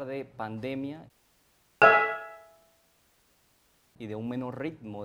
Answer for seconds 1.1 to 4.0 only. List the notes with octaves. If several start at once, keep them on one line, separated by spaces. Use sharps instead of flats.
A4 E5 G#5